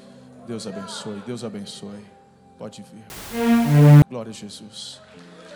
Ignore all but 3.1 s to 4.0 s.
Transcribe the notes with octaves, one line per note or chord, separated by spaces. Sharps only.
A#3
D3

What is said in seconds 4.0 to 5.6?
Glória a Jesus.